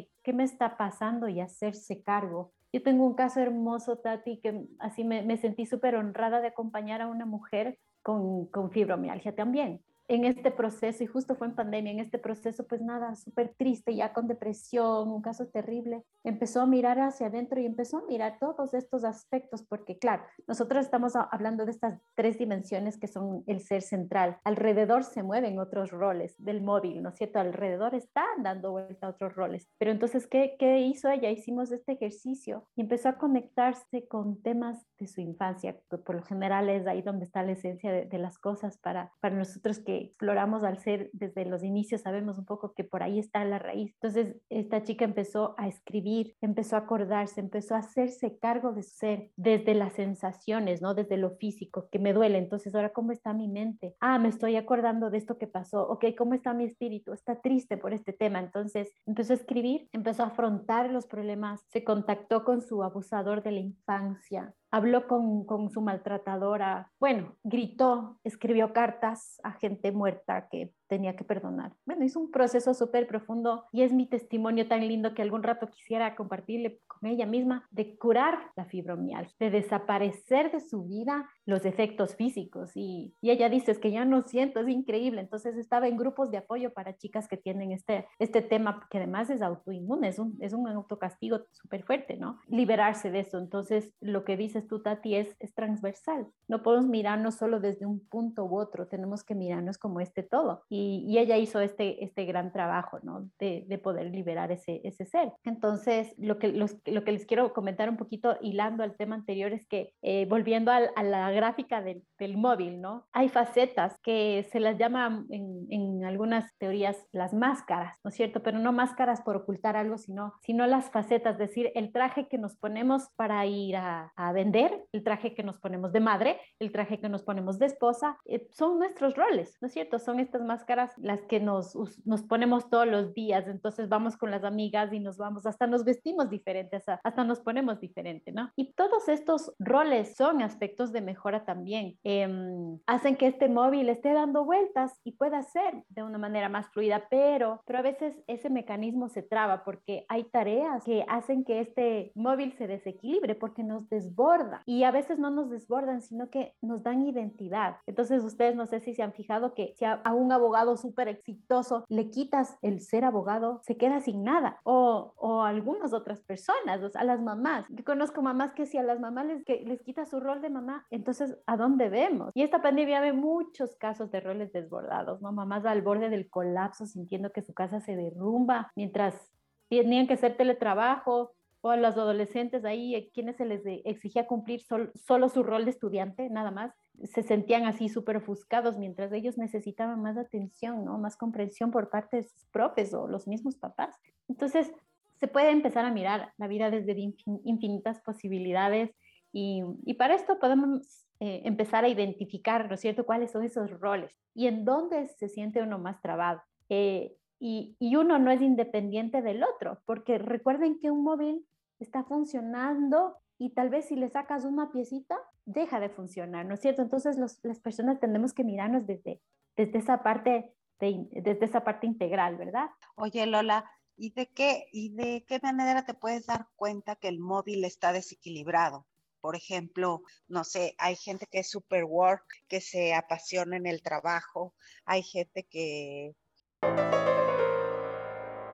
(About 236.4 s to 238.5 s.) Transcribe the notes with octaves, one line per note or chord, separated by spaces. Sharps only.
A1 A2 E3 C5 D5
D5 E5
C#5 D#5
C5 D5
C5 D5
B4 C#5
A#4 C5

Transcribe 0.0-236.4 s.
¿qué me está pasando? Y hacerse cargo yo tengo un caso hermoso, Tati, que así me, sentí súper honrada de acompañar a una mujer con, fibromialgia también. En este proceso, y justo fue en pandemia, en este proceso, pues nada, súper triste, ya con depresión, un caso terrible, empezó a mirar hacia adentro y empezó a mirar todos estos aspectos, porque claro, nosotros estamos hablando de estas tres dimensiones que son el ser central. Alrededor se mueven otros roles del móvil, ¿no es cierto? Alrededor están dando vuelta otros roles. Pero entonces, ¿qué, qué hizo ella? Hicimos este ejercicio y empezó a conectarse con temas de su infancia, que por lo general es ahí donde está la esencia de, de las cosas para, para nosotros que exploramos al ser desde los inicios, sabemos un poco que por ahí está la raíz. Entonces, esta chica empezó a escribir, empezó a acordarse, empezó a hacerse cargo de su ser desde las sensaciones, ¿no? Desde lo físico, que me duele. Entonces, ahora, ¿cómo está mi mente? Ah, me estoy acordando de esto que pasó. Ok, ¿cómo está mi espíritu? Está triste por este tema. Entonces, empezó a escribir, empezó a afrontar los problemas, se contactó con su abusador de la infancia, habló con, con, su maltratadora, bueno, gritó, escribió cartas a gente muerta que tenía que perdonar. Bueno, hizo un proceso súper profundo y es mi testimonio tan lindo que algún rato quisiera compartirle con ella misma de curar la fibromialgia, de desaparecer de su vida los efectos físicos. Y, y ella dice, es que ya no siento, es increíble. Entonces estaba en grupos de apoyo para chicas que tienen este, este tema que además es autoinmune, es un, es un autocastigo súper fuerte, ¿no? Liberarse de eso. Entonces lo que dices tú, Tati, es, es transversal. No podemos mirarnos solo desde un punto u otro, tenemos que mirarnos como este todo. Y y, ella hizo este, este gran trabajo, ¿no? De, de poder liberar ese, ese ser. Entonces, lo que, los, lo que les quiero comentar un poquito, hilando al tema anterior, es que eh, volviendo a la gráfica del, del, móvil, ¿no? Hay facetas que se las llama en, en, algunas teorías las máscaras, ¿no es cierto? Pero no máscaras por ocultar algo, sino, sino las facetas, es decir, el traje que nos ponemos para ir a, a vender, el traje que nos ponemos de madre, el traje que nos ponemos de esposa, eh, son nuestros roles, ¿no es cierto? Son estas máscaras las que nos, nos ponemos todos los días, entonces vamos con las amigas y nos vamos, hasta nos vestimos diferentes, hasta nos ponemos diferente, ¿no? Y todos estos roles son aspectos de mejora también, em, hacen que este móvil esté dando vueltas y pueda ser de una manera más fluida, pero, pero a veces ese mecanismo se traba porque hay tareas que hacen que este móvil se desequilibre porque nos desborda y a veces no nos desbordan, sino que nos dan identidad. Entonces ustedes no sé si se han fijado que si a, a un abogado súper exitoso, le quitas el ser abogado, se queda sin nada. O, o algunas otras personas, a las mamás. Yo conozco mamás que si a las mamás les, que les quita su rol de mamá, entonces ¿a dónde vemos? Y esta pandemia ve muchos casos de roles desbordados. Mamás al borde del colapso, sintiendo que su casa se derrumba, mientras tenían que hacer teletrabajo, o a los adolescentes ahí, eh, quienes se les exigía cumplir solo su rol de estudiante, nada más, se sentían así súper ofuscados mientras ellos necesitaban más atención, ¿no? Más comprensión por parte de sus profes o los mismos papás. Entonces, se puede empezar a mirar la vida desde infinitas posibilidades y, y para esto podemos eh, empezar a identificar, ¿no es cierto?, cuáles son esos roles y en dónde se siente uno más trabado. Eh, y, y, uno no es independiente del otro, porque recuerden que un móvil está funcionando y tal vez si le sacas una piecita, deja de funcionar, ¿no es cierto? Entonces las personas tenemos que mirarnos desde, desde, esa parte desde esa parte integral, ¿verdad? Oye, Lola, ¿y de, qué, ¿y de qué manera te puedes dar cuenta que el móvil está desequilibrado? Por ejemplo, no sé, hay gente que es super work, que se apasiona en el trabajo, hay gente que